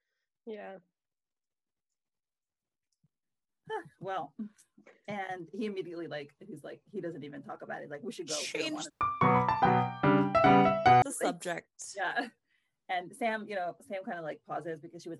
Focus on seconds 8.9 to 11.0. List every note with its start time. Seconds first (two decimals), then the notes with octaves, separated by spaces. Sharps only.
9.01 D6
9.21 B2 F#3 B3 C#6
9.34 B5
9.49 A5
9.62 B2 F#3 B3 G5
10.03 C#3 G3 D4
10.35 E5
10.44 C#3 G3 B3 F#5
10.65 E5
10.86 B2 F#5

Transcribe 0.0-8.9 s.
Yeah. well, and he immediately like he's like he doesn't even talk about it. Like we should go change the